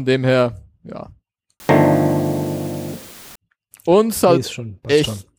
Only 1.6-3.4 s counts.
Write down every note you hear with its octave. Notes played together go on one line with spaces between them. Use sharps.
G1 D3 D#3 F3 A3 A#5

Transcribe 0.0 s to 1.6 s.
dem her, ja.